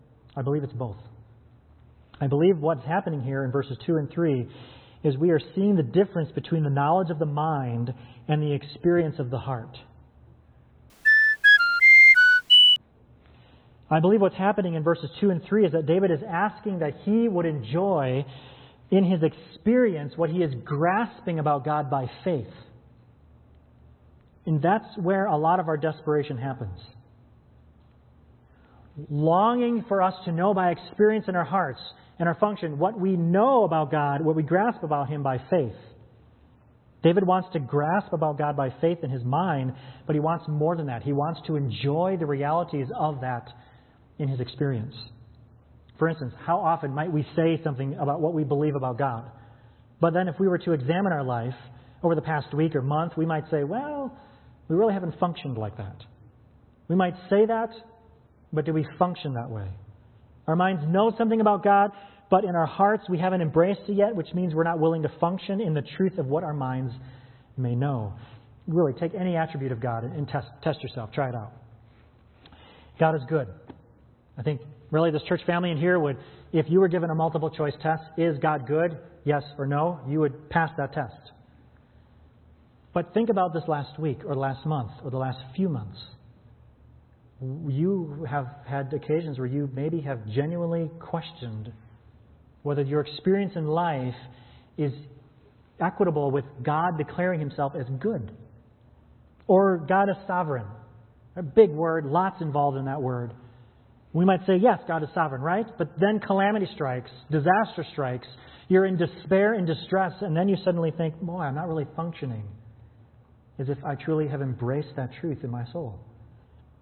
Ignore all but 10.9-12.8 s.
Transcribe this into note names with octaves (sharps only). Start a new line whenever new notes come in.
A6
G#6
F6
C7
F#6
F#7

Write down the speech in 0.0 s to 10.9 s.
I believe it's both. I believe what's happening here in verses 2 and 3 is we are seeing the difference between the knowledge of the mind and the experience of the heart.